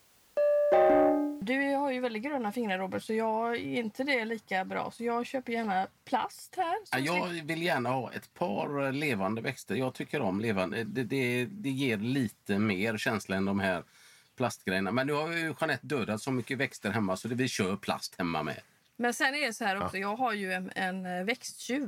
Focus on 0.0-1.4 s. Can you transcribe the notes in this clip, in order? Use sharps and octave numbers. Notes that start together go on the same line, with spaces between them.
D5
F#4 C#5 D#5 G5
D4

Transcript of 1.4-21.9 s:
Du har ju väldigt gröna fingrar Robert så jag är inte det lika bra. Så jag köper gärna plast här. Ja, Jag vill gärna ha ett par levande växter. Jag tycker om levande. Det, det, det ger lite mer känsla än de här plastgrejerna. Men nu har ju Jeanette dödat så mycket växter hemma så det, vi kör plast hemma med. Men sen är det så här också, jag har ju en, en eh, växttjuv.